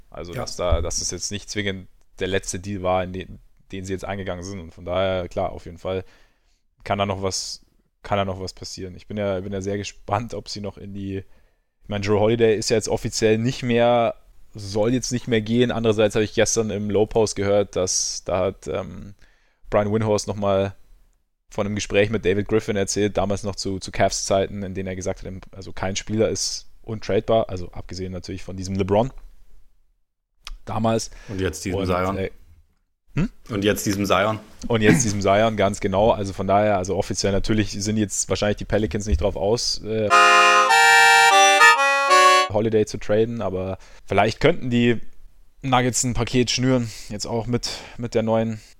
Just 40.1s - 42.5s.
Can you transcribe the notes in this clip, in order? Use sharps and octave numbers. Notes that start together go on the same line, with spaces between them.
G#3 C4 F4
A#4 G5 A5
D4 G4
A#4 D#5 A5
C#4
D4 F#4 C#5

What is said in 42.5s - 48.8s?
Holiday zu traden, aber vielleicht könnten die Nuggets ein Paket schnüren. Jetzt auch mit, mit der neuen,